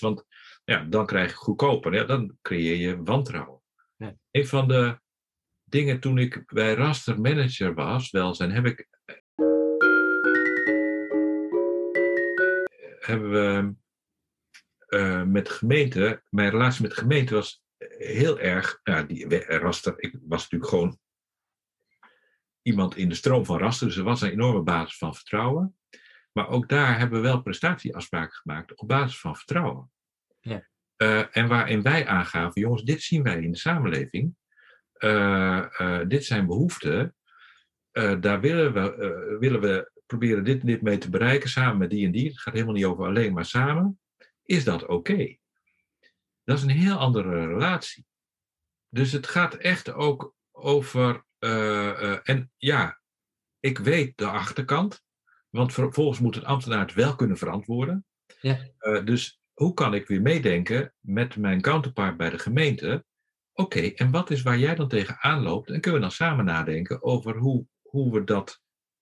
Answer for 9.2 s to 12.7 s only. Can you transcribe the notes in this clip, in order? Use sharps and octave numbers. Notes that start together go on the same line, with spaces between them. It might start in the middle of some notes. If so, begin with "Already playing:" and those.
D#4 A#4 C#5
D#4 F#4 B4 F6
D#4 F#4 B4 F#6
A#6
B6
A#6
D#4 G#4 C#5 B6
D#4 G#4 C#5
F4 G#4 C#5
F4 G#4 C#5 B6
A#6
F#4 C#5 F#6